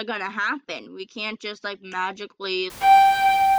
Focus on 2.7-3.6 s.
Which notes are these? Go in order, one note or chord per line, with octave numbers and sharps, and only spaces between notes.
G5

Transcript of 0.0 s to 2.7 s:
are gonna happen. We can't just like magically